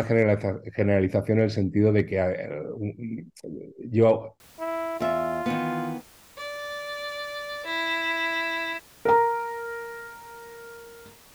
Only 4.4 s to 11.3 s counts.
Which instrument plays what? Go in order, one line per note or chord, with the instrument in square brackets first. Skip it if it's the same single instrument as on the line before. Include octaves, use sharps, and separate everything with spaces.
[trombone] E4
[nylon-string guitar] E2 E5 [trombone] F4
[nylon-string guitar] D#3 E3 B3
[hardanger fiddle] D5
E4
[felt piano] A#4 A#5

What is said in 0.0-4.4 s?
generalización en el sentido de que yo